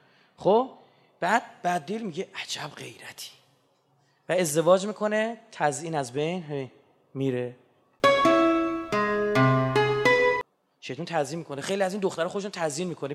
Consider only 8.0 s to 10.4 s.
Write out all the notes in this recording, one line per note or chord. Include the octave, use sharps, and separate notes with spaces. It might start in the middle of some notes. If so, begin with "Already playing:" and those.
C#5
E4
G#3
C3
G#4
B4